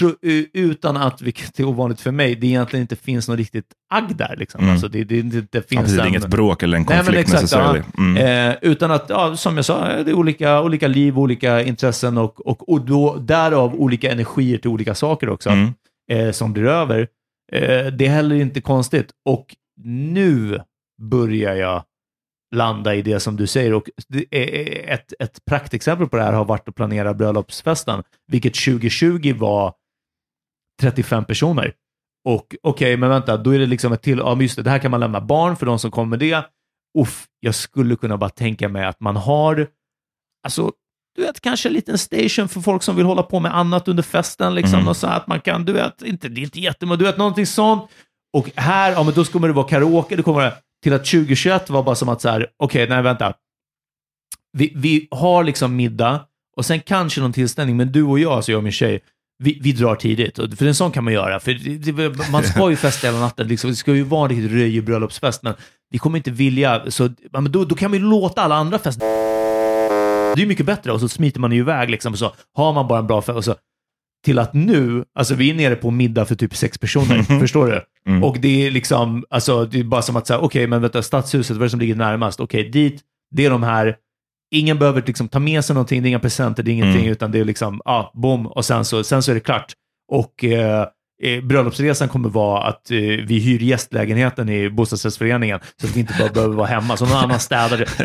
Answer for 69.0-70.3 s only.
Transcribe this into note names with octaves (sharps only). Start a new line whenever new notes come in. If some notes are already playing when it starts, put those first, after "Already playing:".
Already playing: A2
G#2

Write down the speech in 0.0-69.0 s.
utan att, vilket är ovanligt för mig, det egentligen inte finns något riktigt agg där. Liksom. Mm. Alltså, det, det, det, det finns det är en- inget bråk eller en Nej, konflikt exakt, necessarily. ja. Mm. Eh, utan att, ja, som jag sa, det är olika, olika liv, olika intressen och, och, och då, därav olika energier till olika saker också, Mm. eh, som blir över. Eh, det är heller inte konstigt. Och nu börjar jag landa i det som du säger. Och ett, ett praktexempel på det här har varit att planera bröllopsfesten, vilket 2020 var 35 personer. Och okej, men vänta, då är det liksom ett till, ja men just det, det här kan man lämna barn för de som kommer med det. Uff, jag skulle kunna bara tänka mig att man har, alltså, du vet, kanske en liten station för folk som vill hålla på med annat under festen, liksom, Mm. och så att man kan, du vet, inte, det är inte jättemånga, du vet, någonting sånt. Och här, ja men då kommer det vara karaoke, det kommer det, till att 2021 var bara som att så här, okej, nej vänta. Vi, vi har liksom middag och sen kanske någon tillställning, men du och jag, alltså jag och min tjej, vi, vi drar tidigt. För en sån kan man göra. För det, det, man ska ju festa hela natten. Liksom. Det ska ju vara en riktigt röjig bröllopsfest, men vi kommer inte vilja. Så, men då, då kan vi låta alla andra festa.